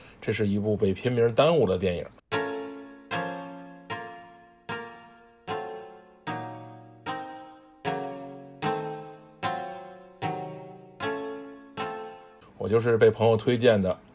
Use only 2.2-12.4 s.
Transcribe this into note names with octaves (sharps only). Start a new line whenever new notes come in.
A3 C#4 F4 A#4
F3 A#3 C#4 F4 C5
A#3 F4 A#4
A#3 F4 A#4
F#3 A3 C4 F4
A#2 F#3 A#3 D#4
C4 D#4 A#4
C#3 F#3 A#3
D#3 A3 C4
F#3 C4 F4
C3 D#3 F#3
A3 C#4 F4
A3 C4 F4 A4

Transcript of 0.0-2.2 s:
这是一部被片名耽误的电影。